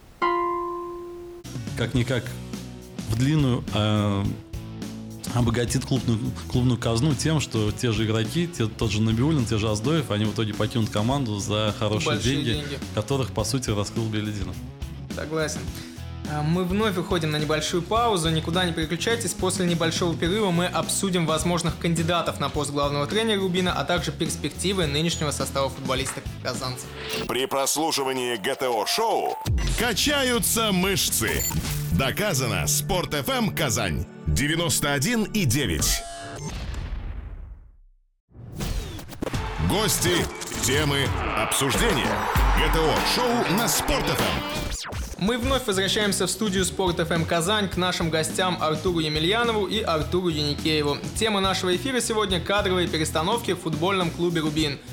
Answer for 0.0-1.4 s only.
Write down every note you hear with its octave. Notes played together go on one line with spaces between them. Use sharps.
F4 F5 B5 C6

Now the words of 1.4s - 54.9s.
как-никак в длинную а, обогатит клубную, клубную казну тем, что те же игроки, те, тот же Набиулин, те же Аздоев, они в итоге покинут команду за хорошие деньги, деньги, которых, по сути, раскрыл Белединов. Согласен. А, мы вновь уходим на небольшую паузу, никуда не переключайтесь. После небольшого перерыва мы обсудим возможных кандидатов на пост главного тренера Рубина, а также перспективы нынешнего состава футболистов казанцев. При прослушивании ГТО-шоу качаются мышцы. Доказано. Спорт FM Казань. 91 и 9. Гости, темы, обсуждения. ГТО-шоу на Спорт.ФМ. Мы вновь возвращаемся в студию Спорт FM Казань к нашим гостям Артуру Емельянову и Артуру Яникееву. Тема нашего эфира сегодня– кадровые перестановки в футбольном клубе «Рубин».